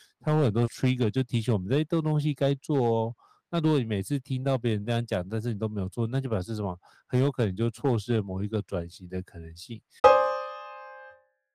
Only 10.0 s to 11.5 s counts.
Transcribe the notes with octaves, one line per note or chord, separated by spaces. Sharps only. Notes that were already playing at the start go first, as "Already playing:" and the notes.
C5 D5 G#5 D#6